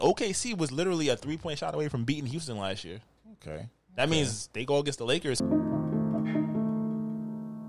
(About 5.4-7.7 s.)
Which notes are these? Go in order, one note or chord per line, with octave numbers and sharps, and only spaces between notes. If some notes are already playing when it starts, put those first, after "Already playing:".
Already playing: F2 D#3 A3
D#4
D#3
A3
D#3
D#4
A3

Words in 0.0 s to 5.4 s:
OKC was literally a three point shot away from beating Houston last year. okay. That means they go against the Lakers.